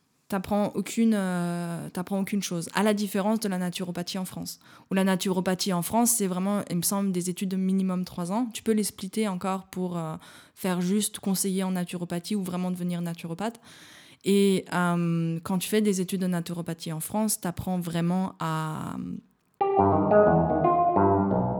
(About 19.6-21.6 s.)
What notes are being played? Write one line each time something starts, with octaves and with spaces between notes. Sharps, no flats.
G4
G2
D#3
G#3
E2
D#3
F4
G2
B1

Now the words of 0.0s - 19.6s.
Tu n'apprends aucune, euh, aucune chose, à la différence de la naturopathie en France. Où la naturopathie en France, c'est vraiment, il me semble, des études de minimum 3 ans. Tu peux les splitter encore pour euh, faire juste conseiller en naturopathie ou vraiment devenir naturopathe. Et euh, quand tu fais des études de naturopathie en France, tu apprends vraiment à,